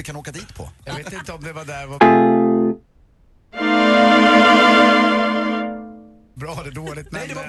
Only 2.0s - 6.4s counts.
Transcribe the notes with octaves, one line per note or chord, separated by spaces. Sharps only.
C3 A3 F4 G#4
A3 B3 D#4 D5 F5 C6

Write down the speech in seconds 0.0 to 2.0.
kan åka dit på. Jag vet inte om det var där var